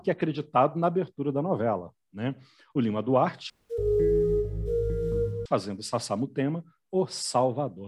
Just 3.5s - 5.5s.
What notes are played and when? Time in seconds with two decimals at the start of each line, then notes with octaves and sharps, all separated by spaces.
3.70 A#4
3.77 G#1 G#4
3.99 E3
4.22 G#1
4.45 G#1
4.67 G#1 A#4
4.90 E3
5.12 G#2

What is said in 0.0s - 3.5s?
que é acreditado na abertura da novela, né? O Lima Duarte